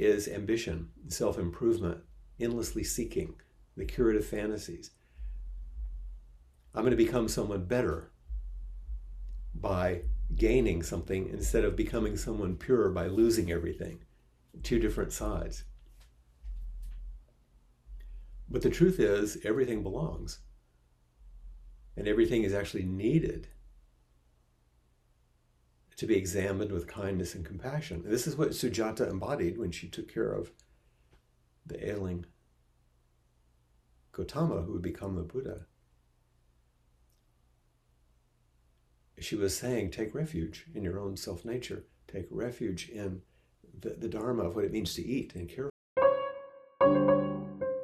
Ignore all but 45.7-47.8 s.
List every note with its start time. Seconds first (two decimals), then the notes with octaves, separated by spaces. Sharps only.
45.97 C5
46.02 C#5
46.81 D2 D3 G3 C#5
46.94 C5
47.08 C#5
47.61 C5